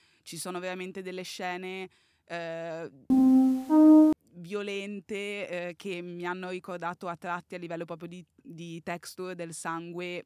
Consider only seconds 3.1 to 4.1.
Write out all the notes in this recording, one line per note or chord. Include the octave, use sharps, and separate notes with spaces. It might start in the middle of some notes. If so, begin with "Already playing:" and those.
Already playing: C4
D#4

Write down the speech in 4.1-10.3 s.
violente eh, che mi hanno ricordato a tratti a livello proprio di, di texture del sangue,